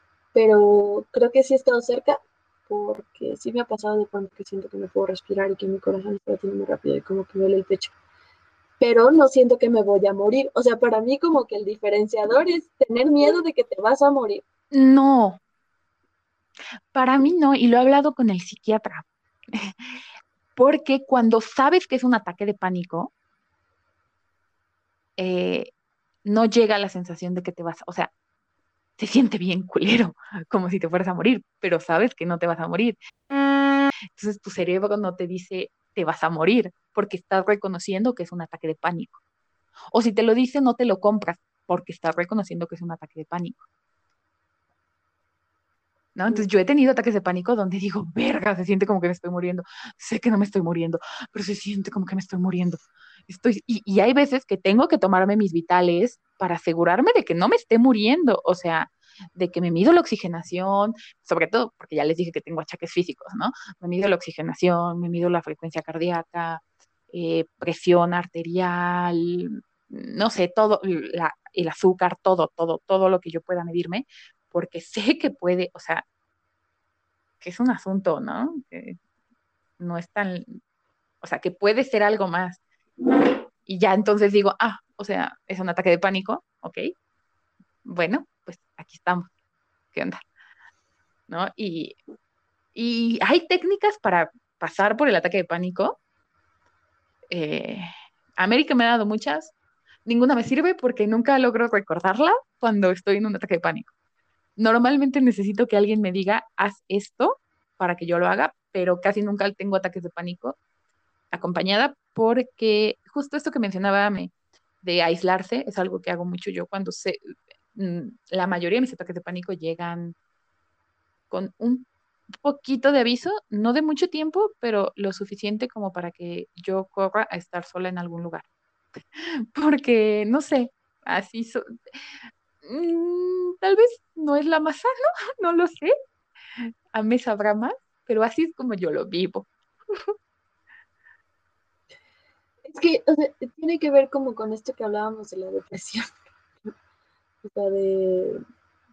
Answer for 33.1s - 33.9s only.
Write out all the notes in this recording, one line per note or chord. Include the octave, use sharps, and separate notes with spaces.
C#4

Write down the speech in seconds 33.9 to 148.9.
Entonces tu cerebro no te dice te vas a morir, porque estás reconociendo que es un ataque de pánico. O si te lo dice, no te lo compras, porque estás reconociendo que es un ataque de pánico. ¿No? Entonces yo he tenido ataques de pánico donde digo, verga, se siente como que me estoy muriendo. Sé que no me estoy muriendo, pero se siente como que me estoy muriendo estoy, y, hay veces que tengo que tomarme mis vitales para asegurarme de que no me esté muriendo, o sea, de que me mido la oxigenación, sobre todo porque ya les dije que tengo achaques físicos, ¿no? Me mido la oxigenación, me mido la frecuencia cardíaca, eh, presión arterial, no sé, todo, el azúcar, todo, todo, todo lo que yo pueda medirme, porque sé que puede, o sea, que es un asunto, ¿no? Que no es tan, o sea, que puede ser algo más. Y ya entonces digo, ah, o sea, es un ataque de pánico, ok. Bueno, pues aquí estamos. ¿Qué onda? ¿No? Y, y hay técnicas para pasar por el ataque de pánico. Eh, América me ha dado muchas. Ninguna me sirve porque nunca logro recordarla cuando estoy en un ataque de pánico. Normalmente necesito que alguien me diga, haz esto para que yo lo haga, pero casi nunca tengo ataques de pánico acompañada porque justo esto que mencionaba de aislarse es algo que hago mucho yo cuando sé, mm, la mayoría de mis ataques de pánico llegan con un poquito de aviso, no de mucho tiempo, pero lo suficiente como para que yo corra a estar sola en algún lugar. Porque, no sé, así mm, tal vez no es la más sana, no lo sé. A mí sabrá más, pero así es como yo lo vivo. Es que tiene que ver como con esto que hablábamos de la depresión. o sea, de,